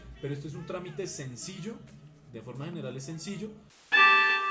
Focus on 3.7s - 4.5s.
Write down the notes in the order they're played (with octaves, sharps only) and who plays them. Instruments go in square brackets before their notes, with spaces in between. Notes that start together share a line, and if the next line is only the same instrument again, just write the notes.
[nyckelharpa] G4 A5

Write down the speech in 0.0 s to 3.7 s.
pero este es un trámite sencillo, de forma general es sencillo,